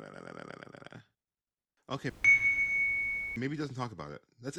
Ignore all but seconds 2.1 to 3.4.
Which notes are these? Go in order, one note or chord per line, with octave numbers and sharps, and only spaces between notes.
C#7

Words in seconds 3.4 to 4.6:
maybe he doesn't talk about it. That's